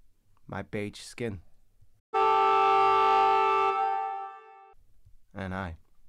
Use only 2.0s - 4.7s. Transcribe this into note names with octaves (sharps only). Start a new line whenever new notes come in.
G4 A4